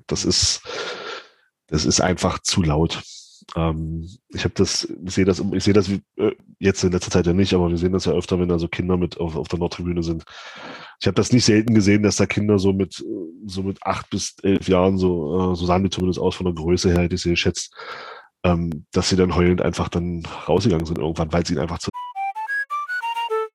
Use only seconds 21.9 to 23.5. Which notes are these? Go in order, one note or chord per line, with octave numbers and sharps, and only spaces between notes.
B5
G5
A5
G#6
D6
F#6
A#5
A#5
A4